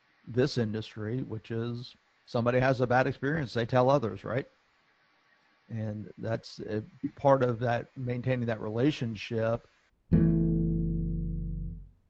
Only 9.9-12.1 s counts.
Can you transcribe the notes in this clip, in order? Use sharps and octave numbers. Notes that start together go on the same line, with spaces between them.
F#1 E3 A3 B3